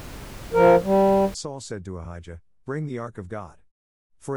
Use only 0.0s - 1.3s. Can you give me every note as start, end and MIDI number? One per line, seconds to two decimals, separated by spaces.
0.54 0.76 53
0.54 0.76 70
0.84 1.25 55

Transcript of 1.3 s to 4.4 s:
Saul said to Ahijah, Bring the ark of God. For